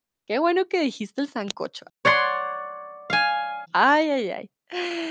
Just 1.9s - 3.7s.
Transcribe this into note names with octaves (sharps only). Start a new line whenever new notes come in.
C#5 D5 F#5 C6
F5 G#5